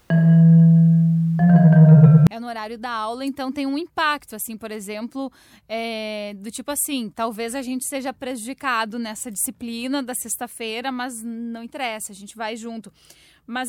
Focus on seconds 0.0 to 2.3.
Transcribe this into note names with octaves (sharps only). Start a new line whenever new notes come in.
E3
F3
D#3
E3
D#3
C#3
C3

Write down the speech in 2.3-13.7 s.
É no horário da aula, então tem um impacto, assim, por exemplo, é, do tipo assim, talvez a gente seja prejudicado nessa disciplina da sexta-feira, mas não interessa, a gente vai junto. Mas